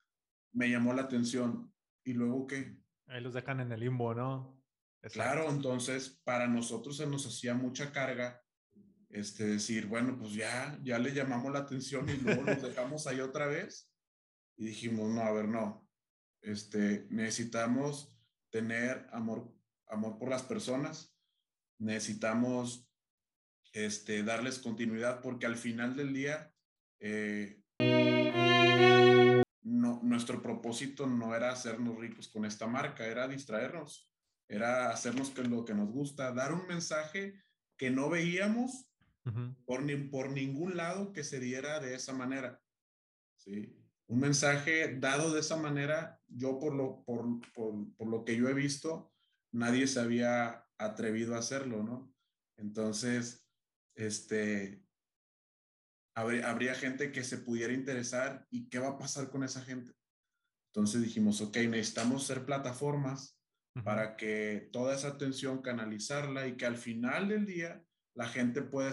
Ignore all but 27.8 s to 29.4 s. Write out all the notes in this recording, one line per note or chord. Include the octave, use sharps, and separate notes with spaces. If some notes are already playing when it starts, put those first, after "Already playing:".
Already playing: B2 D#4
B2 F4
F#4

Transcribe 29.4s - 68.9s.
no, nuestro propósito no era hacernos ricos con esta marca, era distraernos, era hacernos que lo que nos gusta, dar un mensaje que no veíamos, por, ni, por ningún lado que se diera de esa manera. ¿sí? Un mensaje dado de esa manera, yo por lo, por, por, por lo que yo he visto, nadie se había atrevido a hacerlo, ¿no? Entonces, este, habría, habría gente que se pudiera interesar y qué va a pasar con esa gente. Entonces dijimos, ok, necesitamos ser plataformas para que toda esa atención canalizarla y que al final del día la gente pueda